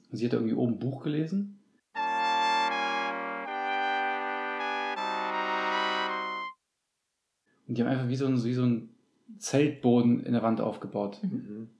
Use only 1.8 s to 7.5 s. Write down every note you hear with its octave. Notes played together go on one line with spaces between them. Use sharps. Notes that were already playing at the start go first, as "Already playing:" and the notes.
G3 A#3 C#4 F4 A5
G#5
B3 D4 G4 G5
G5
G#5
G3 C4 D#4 F#4 A5
A#5
B5
C6